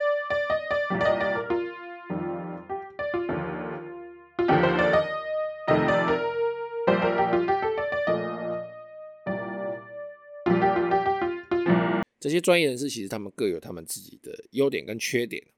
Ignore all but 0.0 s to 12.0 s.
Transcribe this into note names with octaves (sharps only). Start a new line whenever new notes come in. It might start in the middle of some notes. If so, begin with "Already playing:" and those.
Already playing: D5
D5
D#5
D5
C2 A#2 G3
D5
D#5
D5
A#4
F4
F2 D#3 G3
G4
D5
F4
D#2 D3 F3
F4
D#2 D3 F3 G4
C5
D5
D#5
F2 C3 D#3 A3 D#5
D5
A#4
A#1 A#2 G3 C5
A#4
G4
F4
G4
A4
D5
D5
A#1 A#2 F3 A3 D#5
C2 A#2 G3 D5
A#1 A#2 G3 F4
G4
F4
G4
G4
F4
F4
C2 A#2 F3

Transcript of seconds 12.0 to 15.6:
这些专业人士其实他们各有他们自己的优点跟缺点。